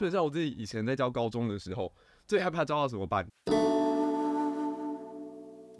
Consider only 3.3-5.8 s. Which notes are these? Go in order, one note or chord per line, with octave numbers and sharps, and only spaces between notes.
B1 A3 D4